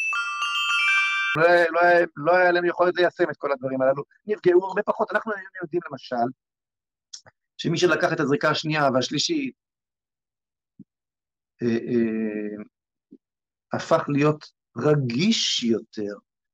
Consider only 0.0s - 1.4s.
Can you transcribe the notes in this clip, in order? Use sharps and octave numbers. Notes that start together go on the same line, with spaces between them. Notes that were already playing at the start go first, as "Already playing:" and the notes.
Already playing: E7
D6 F6
D6 F6 F7
G7
D6 F6 E7
D7
G6
D6 F6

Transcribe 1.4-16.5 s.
לא, היה, לא היה להם יכולת ליישם את כל הדברים הללו, נפגעו הרבה פחות. אנחנו היום יודעים למשל, שמי שלקח את הזריקה השנייה והשלישית, אה, אה, הפך להיות רגיש יותר,